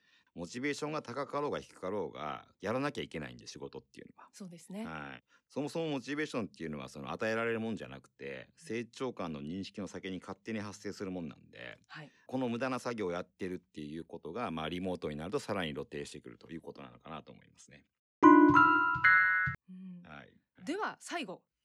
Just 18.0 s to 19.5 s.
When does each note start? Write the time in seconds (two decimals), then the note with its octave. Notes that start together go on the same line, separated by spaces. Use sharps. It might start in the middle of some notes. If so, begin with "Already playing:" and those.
18.23 D4 D#4 F4 B5 C6 F#6
18.54 B5 E6 F6
19.04 E6 F#6 G#6 A#6 C7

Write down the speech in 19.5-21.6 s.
うん。はい、では最後